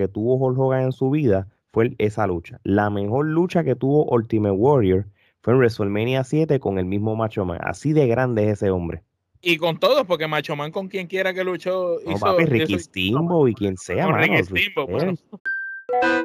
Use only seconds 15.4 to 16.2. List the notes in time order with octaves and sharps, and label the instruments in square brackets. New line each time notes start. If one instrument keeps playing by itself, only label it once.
[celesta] G6
B4 F#5
[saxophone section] B3 B4 C5 [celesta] E4